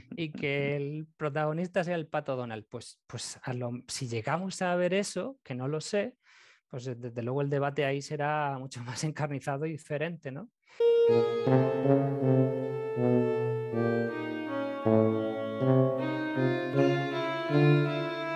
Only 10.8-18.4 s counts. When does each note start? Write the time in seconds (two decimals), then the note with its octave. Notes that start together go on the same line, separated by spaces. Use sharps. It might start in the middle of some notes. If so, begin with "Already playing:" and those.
Already playing: A#4
11.09 A#2 G#4
11.46 C3 A4
11.84 C#3
12.21 C3 A4
12.60 A4
12.97 B2
13.73 A#2 G4
14.10 D#4
14.49 C#4
14.85 A2 C#4
15.61 C3
15.98 D#4
16.36 C3 F4
16.74 C#3 F4
17.12 E4
17.49 D3 F4
17.87 E4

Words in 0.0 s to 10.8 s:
y que el protagonista sea el pato Donald. Pues, pues si llegamos a ver eso, que no lo sé, pues desde luego el debate ahí será mucho más encarnizado y diferente, ¿no?